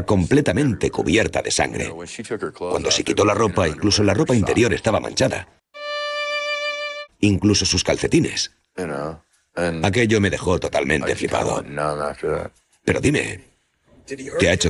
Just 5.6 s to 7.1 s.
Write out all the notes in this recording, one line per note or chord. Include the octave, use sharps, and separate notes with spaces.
D5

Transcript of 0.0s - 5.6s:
completamente cubierta de sangre. Cuando se quitó la ropa, incluso la ropa interior estaba manchada,